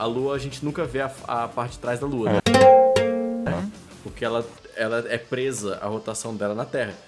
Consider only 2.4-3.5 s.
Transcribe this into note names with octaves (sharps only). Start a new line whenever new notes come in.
A#3
C4
A#3
A#3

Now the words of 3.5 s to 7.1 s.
né? Porque ela, ela é presa a rotação dela na Terra.